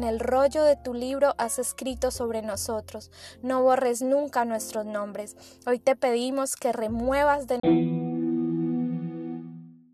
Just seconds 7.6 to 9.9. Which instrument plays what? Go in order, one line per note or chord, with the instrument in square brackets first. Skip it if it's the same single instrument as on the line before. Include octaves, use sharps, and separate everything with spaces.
[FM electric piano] E3 F3 B3